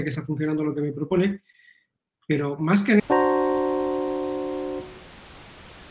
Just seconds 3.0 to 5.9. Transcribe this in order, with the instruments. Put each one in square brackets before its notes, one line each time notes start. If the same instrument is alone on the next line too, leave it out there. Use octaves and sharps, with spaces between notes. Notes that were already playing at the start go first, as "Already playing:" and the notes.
[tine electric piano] D4 F#4 C5 A#5